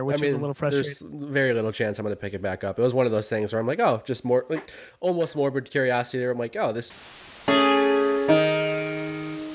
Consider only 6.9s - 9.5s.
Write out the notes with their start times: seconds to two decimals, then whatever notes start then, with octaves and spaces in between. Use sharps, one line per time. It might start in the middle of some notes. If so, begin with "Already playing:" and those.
7.48 A3 C#4 G#4
8.28 D#3 D#4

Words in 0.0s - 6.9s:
which I mean, is a little frustrating. there's very little chance I'm going to pick it back up. It was one of those things where I'm like, oh, just more, like, almost morbid curiosity. There, I'm like, oh, this